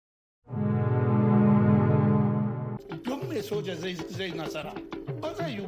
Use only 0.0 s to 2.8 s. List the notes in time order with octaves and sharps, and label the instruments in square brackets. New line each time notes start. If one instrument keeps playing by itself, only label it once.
[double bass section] G#2 B2 D3 G#3